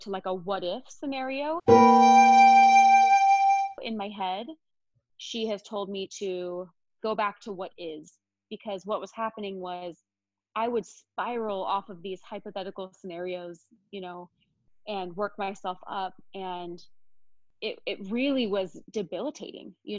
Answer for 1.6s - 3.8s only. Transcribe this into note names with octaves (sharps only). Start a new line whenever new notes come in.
A#3 A#4 B4 G5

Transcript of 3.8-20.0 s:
in my head, she has told me to go back to what is because what was happening was I would spiral off of these hypothetical scenarios, you know, and work myself up and it, it really was debilitating, you